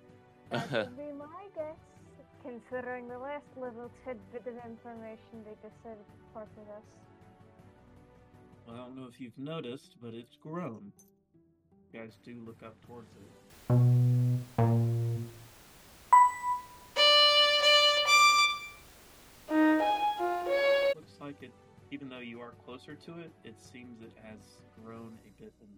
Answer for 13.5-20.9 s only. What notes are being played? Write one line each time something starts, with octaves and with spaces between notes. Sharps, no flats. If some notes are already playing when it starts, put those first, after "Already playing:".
B2
A#2
B5
D5
D5
D6
D#4
G#5
F4
C#5